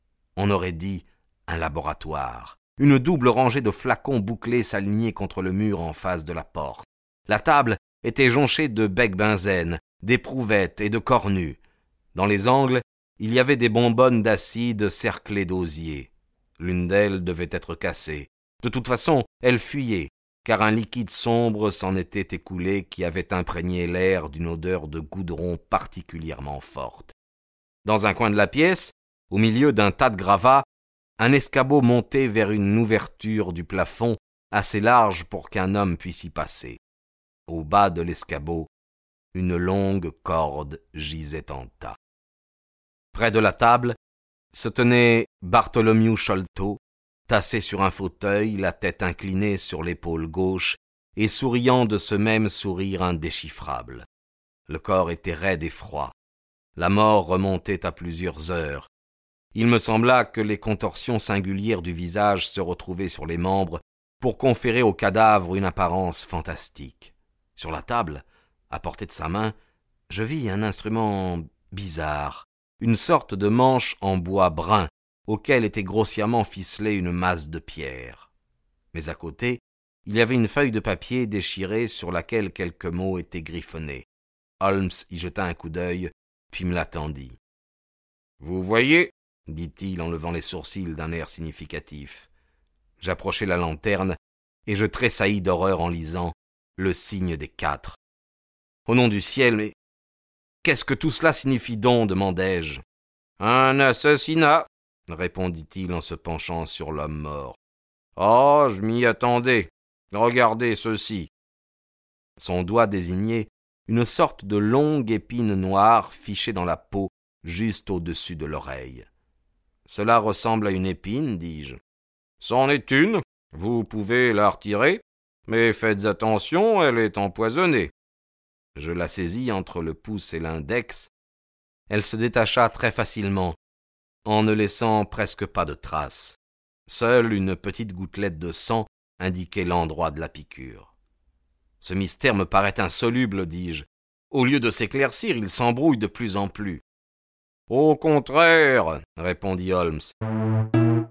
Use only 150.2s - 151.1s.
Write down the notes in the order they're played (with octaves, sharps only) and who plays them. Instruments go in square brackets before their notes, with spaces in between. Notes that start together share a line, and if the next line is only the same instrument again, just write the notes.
[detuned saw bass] A2
[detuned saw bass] A#2 [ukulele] E4